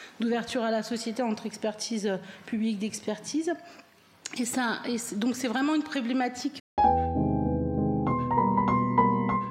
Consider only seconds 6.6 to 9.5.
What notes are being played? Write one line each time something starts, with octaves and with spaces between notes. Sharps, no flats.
G#5
E2 G5
C3 D#3 G#3
E2
C3 D#3 G#3
B2 C6
A#5
G3 A#3 B5
B5
B2 C6
G3 A#3 B5
C6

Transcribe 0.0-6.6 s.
d'ouverture à la société entre expertise publique d'expertise. Et ça, donc c'est vraiment une problématique.